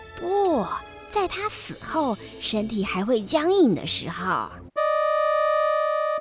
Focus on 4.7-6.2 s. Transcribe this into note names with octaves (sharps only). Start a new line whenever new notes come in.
D5 D#5